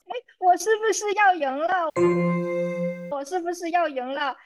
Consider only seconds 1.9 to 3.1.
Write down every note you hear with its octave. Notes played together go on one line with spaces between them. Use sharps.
F3 C5 C7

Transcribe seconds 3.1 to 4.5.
我是不是要赢了？